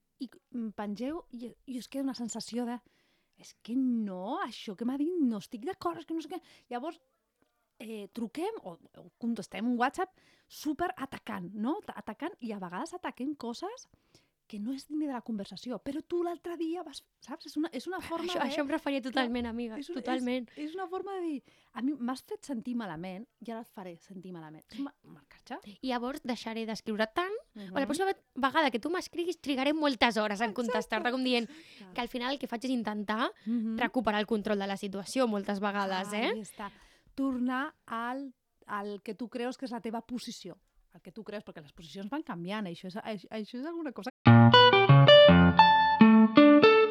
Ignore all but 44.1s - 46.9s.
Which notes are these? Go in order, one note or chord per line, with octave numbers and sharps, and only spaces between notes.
A#2
B4
G4
C#3
D5
F2
A5
A3
D4
A4